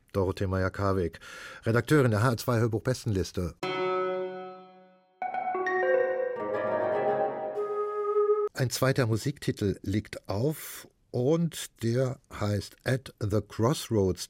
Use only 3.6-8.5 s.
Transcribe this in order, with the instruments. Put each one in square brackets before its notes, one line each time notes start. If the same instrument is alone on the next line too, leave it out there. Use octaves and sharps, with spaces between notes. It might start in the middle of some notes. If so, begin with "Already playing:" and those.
[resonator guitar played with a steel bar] F#3
[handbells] F#5
F#5
F#4
A#6
C5
B4
[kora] G#2 A#3
C#4 E4 D5 D#5
F#3 D#4
F4 F#4 G5
C#3 C4 G#4 E5
C4 D#4 F#4 G#4
[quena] G#4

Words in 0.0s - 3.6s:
Dorothee Meyer-Karweg, Redakteurin der H2 Hörbuch Bestenliste.